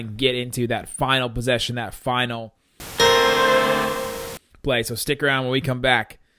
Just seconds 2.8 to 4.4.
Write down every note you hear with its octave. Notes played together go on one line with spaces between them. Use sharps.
D3 A3 C4 A#4 C5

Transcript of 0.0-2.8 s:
and get into that final possession, that final